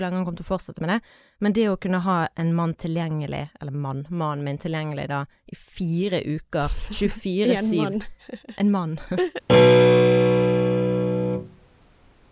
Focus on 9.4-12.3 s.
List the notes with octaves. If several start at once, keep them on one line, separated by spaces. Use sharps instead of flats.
B1 B2